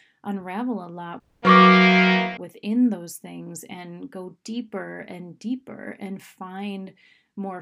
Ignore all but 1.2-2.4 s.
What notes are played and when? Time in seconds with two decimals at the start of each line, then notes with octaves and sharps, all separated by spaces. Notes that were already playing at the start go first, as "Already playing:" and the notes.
1.45 D#3 E3 F#3 A#3 B4 C#6 D6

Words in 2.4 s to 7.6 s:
within those things and go deeper and deeper and find more